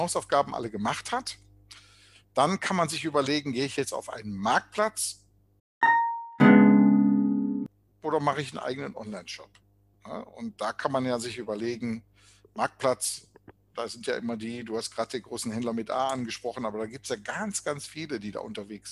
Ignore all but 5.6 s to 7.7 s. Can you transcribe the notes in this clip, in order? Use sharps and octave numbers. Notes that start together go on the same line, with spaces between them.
A#5
C#3 G#3 B3 D4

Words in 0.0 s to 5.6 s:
Hausaufgaben alle gemacht hat, dann kann man sich überlegen, gehe ich jetzt auf einen Marktplatz